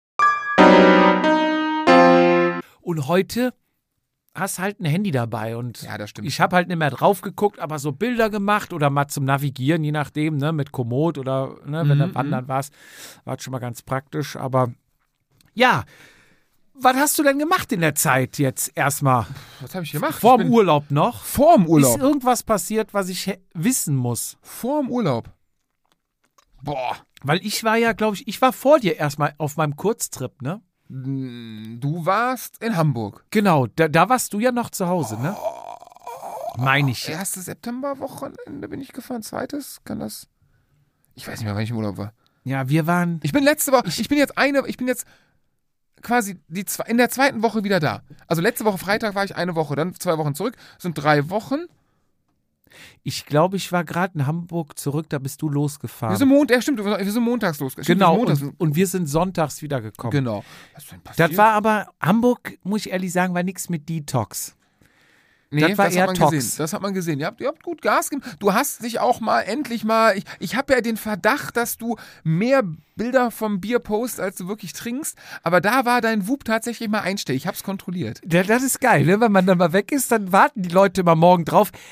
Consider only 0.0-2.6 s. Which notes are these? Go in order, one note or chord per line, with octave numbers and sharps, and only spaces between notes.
D6 G#6
F#3 G3 B3 C4 D4 D#4
D#4
F3 C4 F4